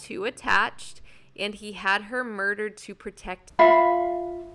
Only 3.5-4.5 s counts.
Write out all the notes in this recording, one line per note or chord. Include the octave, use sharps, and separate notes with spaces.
F4 E5 F5 B5